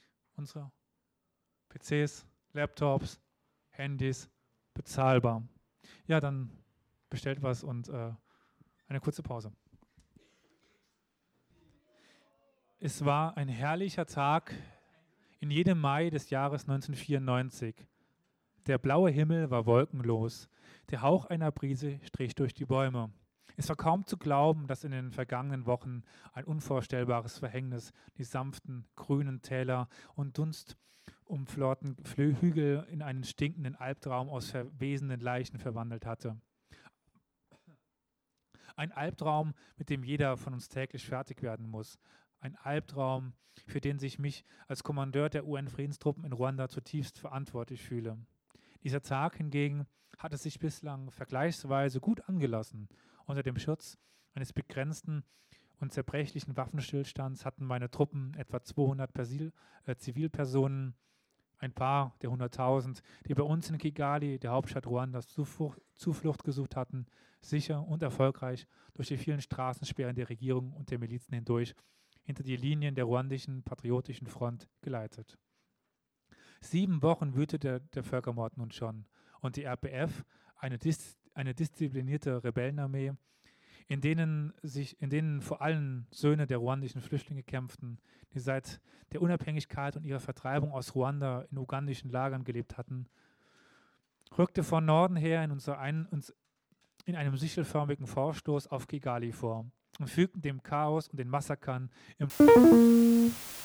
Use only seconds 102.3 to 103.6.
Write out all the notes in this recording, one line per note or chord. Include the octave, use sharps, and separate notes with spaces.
D4
A#4
B3
E4
A#3